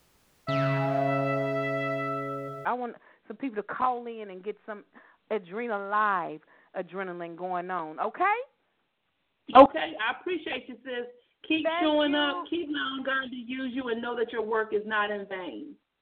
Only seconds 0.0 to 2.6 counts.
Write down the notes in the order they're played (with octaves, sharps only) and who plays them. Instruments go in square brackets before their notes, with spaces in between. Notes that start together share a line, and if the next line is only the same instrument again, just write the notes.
[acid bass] C#3 [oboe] E5